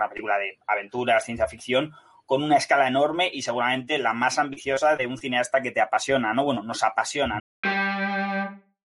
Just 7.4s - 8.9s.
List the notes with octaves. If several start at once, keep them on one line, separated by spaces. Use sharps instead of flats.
G3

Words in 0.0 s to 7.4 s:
una película de aventuras, ciencia ficción, con una escala enorme y seguramente la más ambiciosa de un cineasta que te apasiona, ¿no? Bueno, nos apasiona,